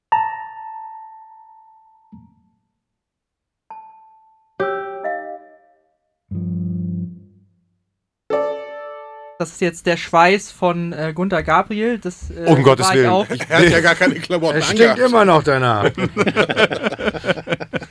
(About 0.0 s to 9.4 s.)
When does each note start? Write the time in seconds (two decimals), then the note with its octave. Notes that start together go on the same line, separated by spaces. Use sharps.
0.12 A5 A#5
3.70 A5
4.60 G4 C#5 E6
5.03 D#4 D#5 F5
6.31 G2 F3
8.30 A4 D5